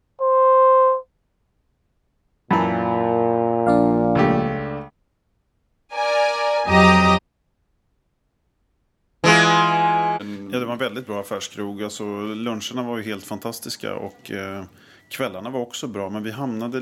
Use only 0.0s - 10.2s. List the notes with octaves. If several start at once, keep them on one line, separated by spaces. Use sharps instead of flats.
C5
F#2 A#2 E3 A#4 A5 B5
A#1 D4 D5 F5
C#2 A3 G4
A#4 D5 G#5
F2 F#3 G4 D#5 A#5 D#6
E3 G#3 F4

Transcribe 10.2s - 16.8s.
en... Ja det var en väldigt bra affärskrog. Alltså, luncherna var ju helt fantastiska och eh, kvällarna var också bra. Men vi hamnade